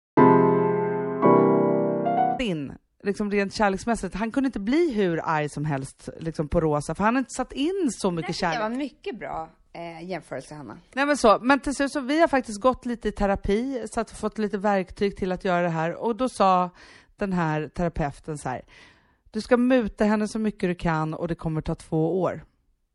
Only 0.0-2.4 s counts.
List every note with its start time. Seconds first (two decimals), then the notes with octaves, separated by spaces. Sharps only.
0.17 C3 F3 G#3 C4 A5 B5
1.22 C3 E3 G3 A#3 D4 B5 C#6
2.06 F5
2.17 F#5